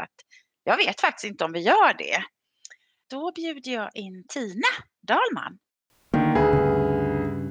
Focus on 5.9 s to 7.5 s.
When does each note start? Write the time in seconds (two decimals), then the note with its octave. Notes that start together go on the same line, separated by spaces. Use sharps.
6.14 D3 D#3 A#3
6.35 D2 G#4 B4
6.53 G2 C#3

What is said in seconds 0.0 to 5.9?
att jag vet faktiskt inte om vi gör det. Då bjuder jag in Tina Dahlman.